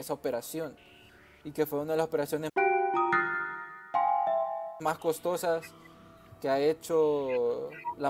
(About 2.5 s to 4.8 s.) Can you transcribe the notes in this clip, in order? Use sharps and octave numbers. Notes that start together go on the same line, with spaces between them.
F#4 G4 F5 G5 F#6 D7
F4 A#5 D#6
D#6 F6 F#6 A6 A#6 C7
F5 G5 G#5 C6
E5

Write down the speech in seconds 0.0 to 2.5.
esa operación y que fue una de las operaciones